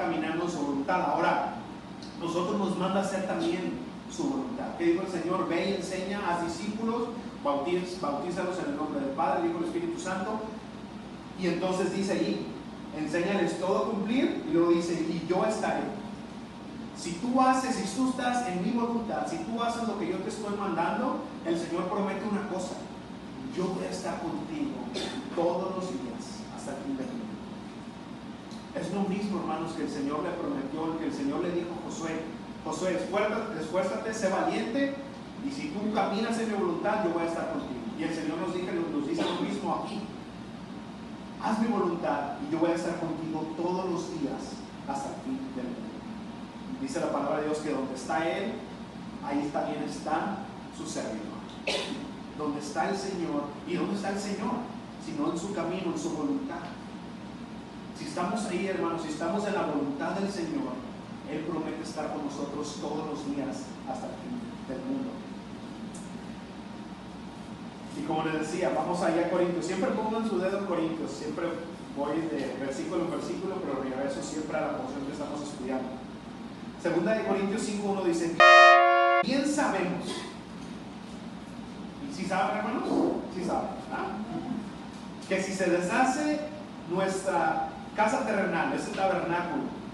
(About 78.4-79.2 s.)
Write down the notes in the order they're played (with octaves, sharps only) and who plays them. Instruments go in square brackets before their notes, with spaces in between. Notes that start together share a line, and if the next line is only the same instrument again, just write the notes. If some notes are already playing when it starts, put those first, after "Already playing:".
Already playing: [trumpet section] F4 C#5 F5 [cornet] D#5